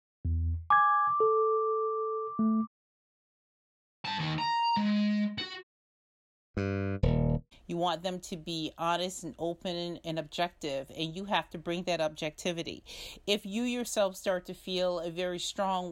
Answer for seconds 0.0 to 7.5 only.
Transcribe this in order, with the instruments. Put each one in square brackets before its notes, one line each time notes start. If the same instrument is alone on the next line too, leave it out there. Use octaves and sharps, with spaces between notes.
[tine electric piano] E2
[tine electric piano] G#5 G#6 [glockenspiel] D6
[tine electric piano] A4
A3
[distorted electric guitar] G2 A5
D#2 D#3
A#5
G#3
F#4
[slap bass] G2
D#1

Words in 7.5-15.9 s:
You want them to be honest and open and, and objective, and you have to bring that objectivity. If you yourself start to feel a very strong